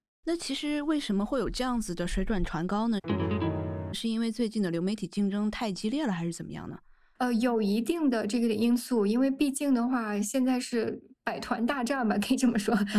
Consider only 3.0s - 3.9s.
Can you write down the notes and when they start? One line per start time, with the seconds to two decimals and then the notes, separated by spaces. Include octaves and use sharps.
3.04 E3
3.09 F#2 F#3 G#3
3.20 A2 E3 A3
3.31 G#3
3.41 D#3 D#4 E4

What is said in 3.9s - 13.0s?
是因为最近的流媒体竞争太激烈了，还是怎么样呢？呃，有一定的这个因素，因为毕竟的话，现在是百团大战吧， 可以这么说，